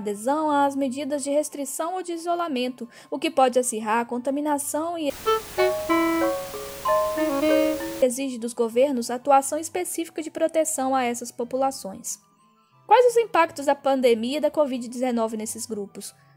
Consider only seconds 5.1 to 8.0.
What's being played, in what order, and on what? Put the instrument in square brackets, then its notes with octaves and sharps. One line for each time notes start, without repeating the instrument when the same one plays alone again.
[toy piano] G#4 [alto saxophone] A4
[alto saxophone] F#4 [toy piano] D#5 G#5 C#6
[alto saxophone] E4 [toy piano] F#4
[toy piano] C#5 F#5 C#6
G#4
D#5 A5 C6
[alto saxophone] D#4 [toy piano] E4
[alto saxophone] C#4
D#4
[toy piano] G#4 C#5
E4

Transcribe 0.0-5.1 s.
adesão às medidas de restrição ou de isolamento, o que pode acirrar a contaminação e